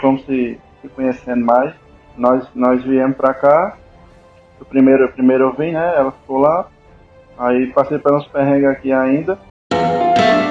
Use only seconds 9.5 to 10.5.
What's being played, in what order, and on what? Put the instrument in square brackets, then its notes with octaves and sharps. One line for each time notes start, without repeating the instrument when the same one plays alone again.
[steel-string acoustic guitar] E2 [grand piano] F4
[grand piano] F4
[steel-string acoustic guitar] B2 A3
[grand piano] D4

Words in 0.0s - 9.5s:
fomos se, se conhecendo mais. Nós, nós viemos pra cá. O primeiro, primeiro eu vim, né? Ela ficou lá. Aí passei pelos perrengues aqui ainda,